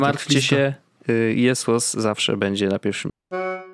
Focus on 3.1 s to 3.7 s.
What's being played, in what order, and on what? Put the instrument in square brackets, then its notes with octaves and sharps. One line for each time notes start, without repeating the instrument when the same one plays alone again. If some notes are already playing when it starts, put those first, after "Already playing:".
[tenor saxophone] F#3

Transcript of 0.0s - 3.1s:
Wojtek, martwcie lista. się, y, Jesłos zawsze będzie na pierwszym